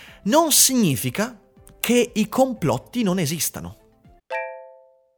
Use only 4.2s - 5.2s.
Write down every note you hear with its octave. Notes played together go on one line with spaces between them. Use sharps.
C5 E5 A5 G#6 A#6 D7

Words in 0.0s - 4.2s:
non significa che i complotti non esistano.